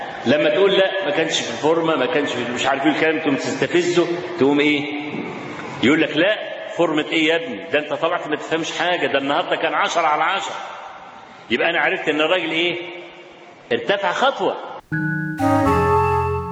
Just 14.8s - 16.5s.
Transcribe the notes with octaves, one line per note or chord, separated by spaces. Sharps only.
D#3 E3 F#3 D#4 F#6 G#6
G#2 C#4 D#4 G5
F2 C3 F3 G#4 A5 C#6 E6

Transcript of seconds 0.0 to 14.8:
لما تقول لأ ما كانش في الفورمة ما كانش في مش عارف الكلام تقوم تستفزه تقوم إيه؟ يقول لك لأ فورمة إيه يا ابني؟ ده أنت طلعت ما تفهمش حاجة ده النهارده كان عشرة على عشرة. يبقى أنا عرفت إن الراجل إيه؟ ارتفع خطوة.